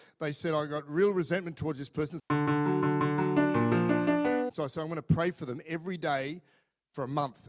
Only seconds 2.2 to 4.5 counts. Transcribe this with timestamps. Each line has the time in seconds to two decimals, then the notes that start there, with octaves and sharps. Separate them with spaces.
2.30 D3
2.47 D3
2.66 F#3
2.83 D3
3.01 D3
3.18 F#3
3.37 D4
3.54 A#2
3.72 F3
3.89 D4
4.07 D4
4.25 B3